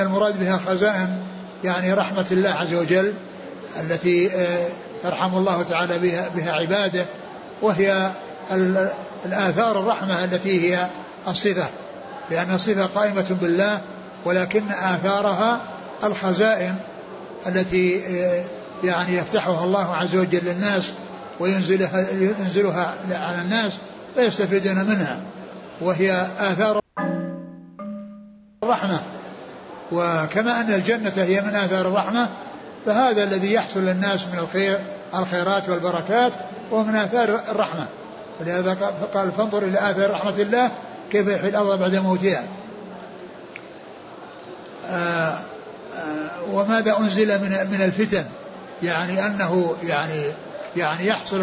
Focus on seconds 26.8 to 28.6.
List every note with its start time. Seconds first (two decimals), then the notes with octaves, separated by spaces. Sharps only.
26.97 F3 G3 C4 D4 E4 C#5
27.79 G#3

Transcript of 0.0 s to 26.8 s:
المراد بها خزائن يعني رحمة الله عز وجل التي يرحم الله تعالى بها, بها عباده وهي الآثار الرحمة التي هي الصفة. لأن الصفة قائمة بالله ولكن آثارها الخزائن التي يعني يفتحها الله عز وجل للناس وينزلها ينزلها على الناس فيستفيدون منها وهي آثار